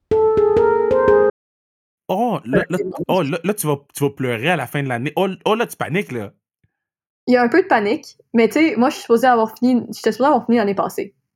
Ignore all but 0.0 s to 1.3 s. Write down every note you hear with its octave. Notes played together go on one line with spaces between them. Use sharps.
A4
G#4
A#4
C5
G#4